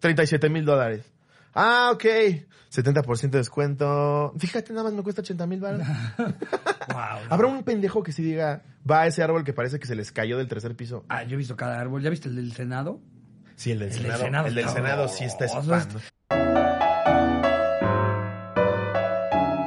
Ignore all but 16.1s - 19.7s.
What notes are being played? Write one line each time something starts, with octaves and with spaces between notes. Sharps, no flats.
E2 C#3 E3 C#5 E5
D5 F#5
E5 G#5
E2 C#3 E3 D5 F#5
C#5 E5
G#2 F#3
G#2 F#3 B4 D5
C#5 E5
F#2 D3 F#3 E5 G#5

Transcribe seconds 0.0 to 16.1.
37 mil dólares. Ah, ok. 70% de descuento. Fíjate, nada más me cuesta 80 mil dólares. Wow. Habrá un pendejo que sí diga, va a ese árbol que parece que se les cayó del tercer piso. Ah, yo he visto cada árbol. ¿Ya viste el del Senado? Sí, el del El del Senado. Senado el del Senado sí está espando.